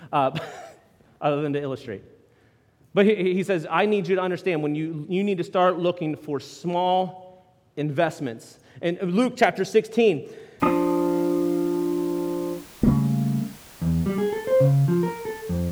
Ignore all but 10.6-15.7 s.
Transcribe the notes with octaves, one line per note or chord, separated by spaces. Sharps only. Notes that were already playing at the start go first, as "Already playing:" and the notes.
F3 D4 D#6
C#3 G3 A3 A#3
E2
G3
G#4
A4
C5
C#3
F3
A#4
A4
F2